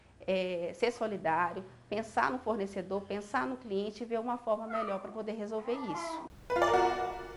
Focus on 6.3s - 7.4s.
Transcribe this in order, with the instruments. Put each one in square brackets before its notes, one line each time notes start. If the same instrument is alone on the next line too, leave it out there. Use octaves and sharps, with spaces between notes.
[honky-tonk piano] B4
F4
D5
A#4
F#4